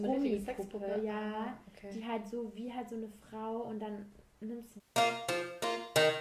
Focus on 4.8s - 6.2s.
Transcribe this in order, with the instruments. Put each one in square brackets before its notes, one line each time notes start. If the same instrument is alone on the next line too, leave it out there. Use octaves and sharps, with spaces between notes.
[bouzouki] A#3 F4
F3
A#3 F4
D#3